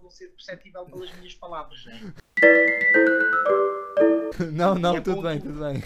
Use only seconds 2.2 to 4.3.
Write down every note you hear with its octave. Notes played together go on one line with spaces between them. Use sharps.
B6
E4 B4 D5 A6
B6
C7
B6
E4 A4 C5 G6
F#6
F#6
E6
G4 B4 D5 D6
E4 A4 D5